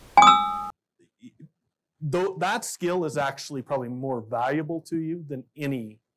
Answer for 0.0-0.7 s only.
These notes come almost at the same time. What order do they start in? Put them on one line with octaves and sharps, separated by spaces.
G#5 D#6 E6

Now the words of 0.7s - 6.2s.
though that skill is actually probably more valuable to you than any